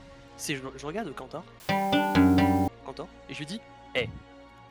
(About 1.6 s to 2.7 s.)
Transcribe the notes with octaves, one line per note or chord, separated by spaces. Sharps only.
G3
D4
F#2
G3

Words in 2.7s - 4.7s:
Cantor, et je lui dis, hé,